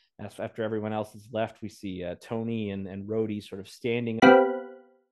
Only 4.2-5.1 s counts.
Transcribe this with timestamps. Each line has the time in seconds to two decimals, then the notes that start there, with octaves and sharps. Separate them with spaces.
4.22 B3 C4 G4 F5 B5 F#6